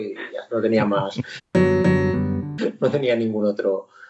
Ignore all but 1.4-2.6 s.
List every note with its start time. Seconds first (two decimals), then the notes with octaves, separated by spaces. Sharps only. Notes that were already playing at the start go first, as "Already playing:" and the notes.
1.55 F#2 D3 F#3 G3 B3
1.84 F#2 D3 F#3 G3 B3
2.13 F#2 D3 G3 B3
2.42 D3